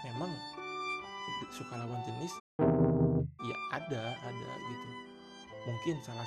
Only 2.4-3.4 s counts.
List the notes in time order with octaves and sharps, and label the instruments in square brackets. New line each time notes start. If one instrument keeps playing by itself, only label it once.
[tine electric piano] E2 C3 D#3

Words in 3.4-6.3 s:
ya ada ada gitu. Mungkin salah